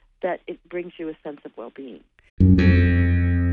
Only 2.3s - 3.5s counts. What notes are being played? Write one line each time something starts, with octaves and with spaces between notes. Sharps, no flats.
F#2
F2